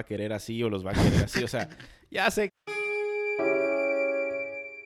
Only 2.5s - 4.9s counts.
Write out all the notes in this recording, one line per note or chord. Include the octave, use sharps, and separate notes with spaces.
G#4 D7
C#4 E4 G4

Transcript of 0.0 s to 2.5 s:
a querer así o los va a querer así. O sea, ya sé